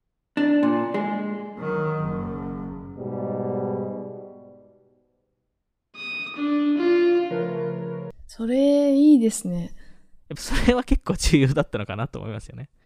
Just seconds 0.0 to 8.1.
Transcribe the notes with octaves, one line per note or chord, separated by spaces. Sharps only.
D4
A#2
G#3
D#3 F#3
F#1 F#2
G#2 B2 G3
D#6
D4
F4
C#3 F3 A3 A#4 B4 C#5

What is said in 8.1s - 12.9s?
それ、いいですね。やっぱそれは結構重要だったのかなと思いますよね。